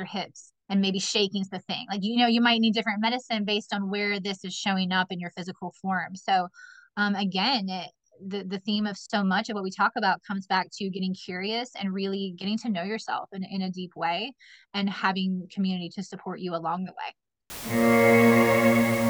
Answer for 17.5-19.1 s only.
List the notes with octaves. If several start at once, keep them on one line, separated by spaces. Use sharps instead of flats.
A#2 A#3 C#5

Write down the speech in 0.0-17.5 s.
your hips and maybe shaking's the thing. Like you know you might need different medicine based on where this is showing up in your physical form. So um, again it, the, the theme of so much of what we talk about comes back to getting curious and really getting to know yourself in, in a deep way and having community to support you along the way.